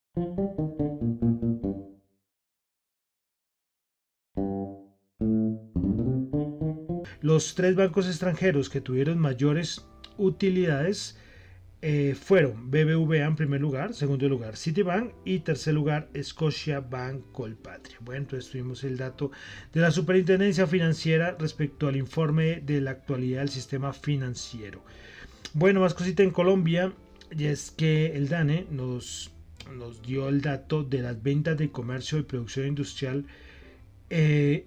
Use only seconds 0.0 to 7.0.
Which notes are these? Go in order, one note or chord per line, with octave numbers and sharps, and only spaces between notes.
F3
G3
D#3
D3
A#2
A#2
A#2
G2
G2
A2
F2
G2
A2
A#2
C3
D3
D#3
F3